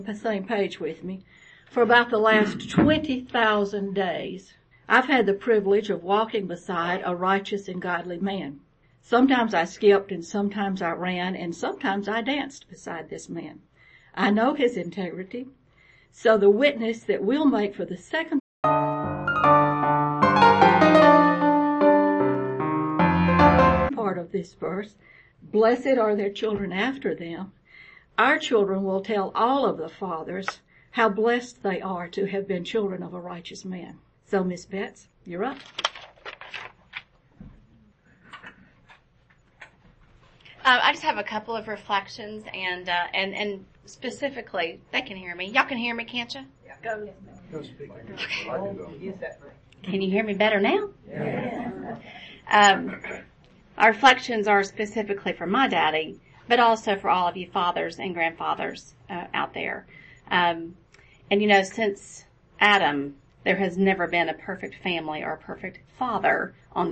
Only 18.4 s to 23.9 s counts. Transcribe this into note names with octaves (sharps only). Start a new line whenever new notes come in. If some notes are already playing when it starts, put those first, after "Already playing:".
D3 D#5 D#6
G1
F6
D#6
D3 D5 D6
D3
G2 C5 C6
G#5
A#4 A#5
F3 G4 G5
D#4 D#5
D#5
D4 D5
D4
G3 D4 D5
C3
D#3
F2
C5
D2 D4 D5
C4 C5